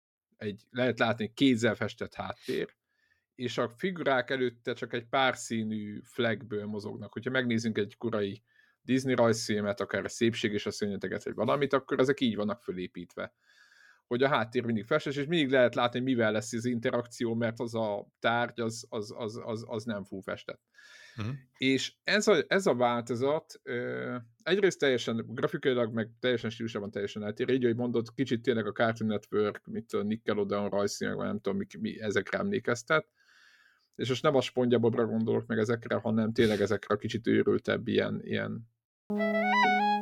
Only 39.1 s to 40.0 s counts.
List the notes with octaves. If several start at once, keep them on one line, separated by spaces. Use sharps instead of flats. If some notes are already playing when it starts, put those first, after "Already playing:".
Already playing: G#3
E5
E5
F#5
B5
G#3 F#5
G#5